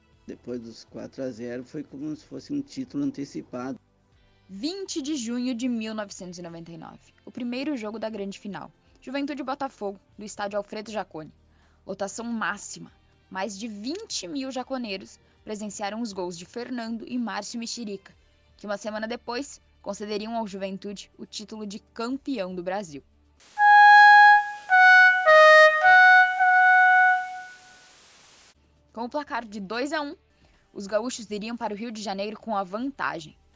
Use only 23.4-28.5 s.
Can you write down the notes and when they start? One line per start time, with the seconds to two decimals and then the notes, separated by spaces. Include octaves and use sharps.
23.59 G#5
24.72 F#5
25.27 D#5
25.84 F#5
26.39 F#5